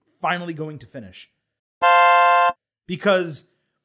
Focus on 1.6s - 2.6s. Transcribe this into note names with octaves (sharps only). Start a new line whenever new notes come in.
C5 F5 A5 C6